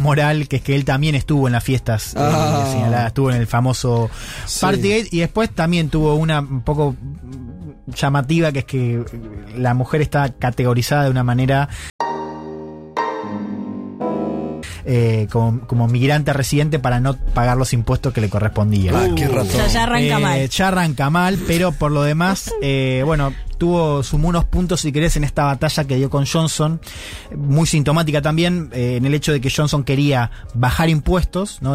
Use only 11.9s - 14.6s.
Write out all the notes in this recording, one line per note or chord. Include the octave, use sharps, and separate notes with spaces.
D#2 G4 A#5
D#4 A4 C5 A#5
G1 G#2
D#2 G#3 B3 E4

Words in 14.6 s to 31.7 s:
eh, como, como migrante residente para no pagar los impuestos que le correspondían. Ah, qué ratón. Ya, ya arranca Eh, mal. Ya arranca mal, pero por lo demás, eh, bueno, tuvo, sumó unos puntos, si querés, en esta batalla que dio con Johnson, muy sintomática también, eh, en el hecho de que Johnson quería bajar impuestos, ¿no?